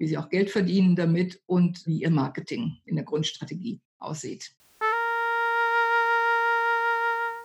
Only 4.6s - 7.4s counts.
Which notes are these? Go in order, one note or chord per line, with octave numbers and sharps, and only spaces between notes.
A4
A#4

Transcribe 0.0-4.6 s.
wie Sie auch Geld verdienen damit und wie Ihr Marketing in der Grundstrategie aussieht.